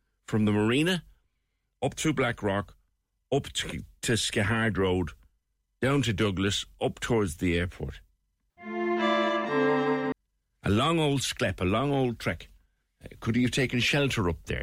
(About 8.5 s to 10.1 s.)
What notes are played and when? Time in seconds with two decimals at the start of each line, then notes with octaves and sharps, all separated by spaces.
8.62 A3 F4
8.97 E4 D5
9.47 D3 C4 A#5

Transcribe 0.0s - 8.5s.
from the marina up through Blackrock, up to, to Road, down to Douglas, up towards the airport.